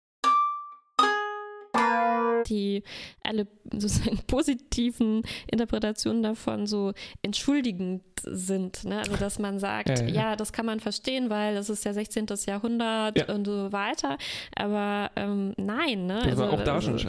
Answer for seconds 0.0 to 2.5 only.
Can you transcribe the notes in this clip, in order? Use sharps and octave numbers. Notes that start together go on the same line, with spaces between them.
D6
G#4 D#6
A#3 B4 A5